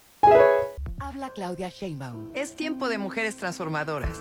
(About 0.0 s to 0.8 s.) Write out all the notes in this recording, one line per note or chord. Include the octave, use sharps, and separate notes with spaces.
G#4 B4 C#5 E5 G#5